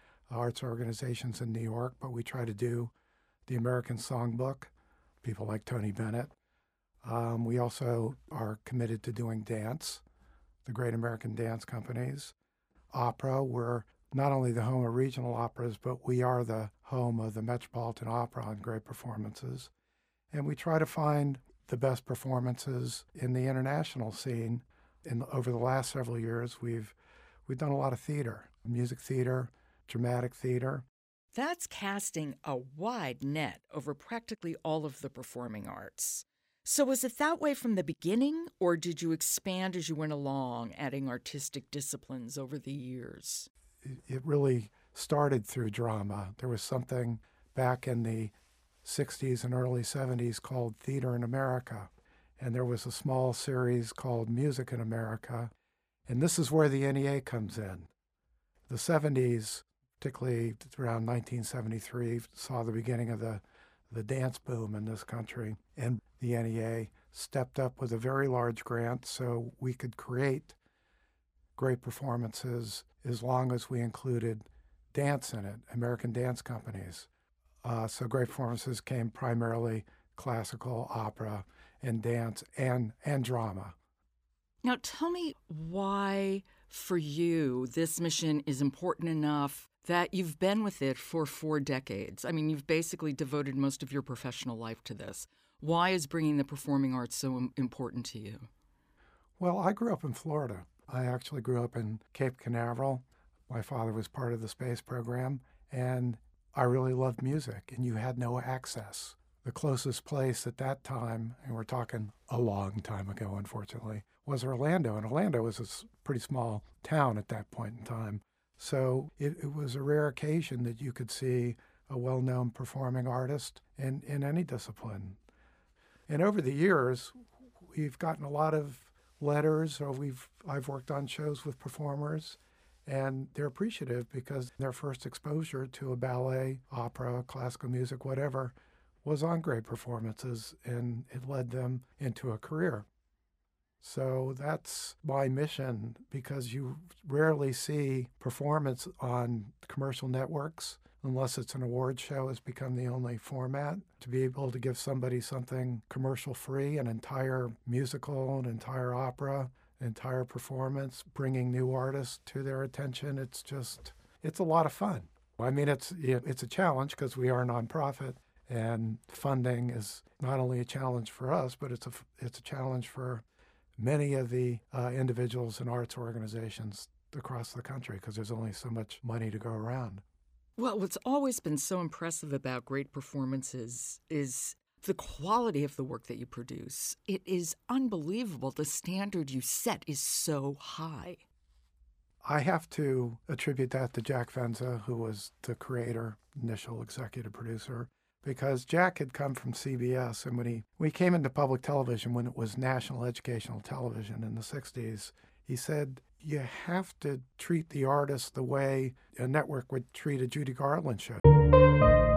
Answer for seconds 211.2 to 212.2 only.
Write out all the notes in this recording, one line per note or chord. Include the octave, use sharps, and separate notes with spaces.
D2 D3 A#4
C5
A1 A2 D#5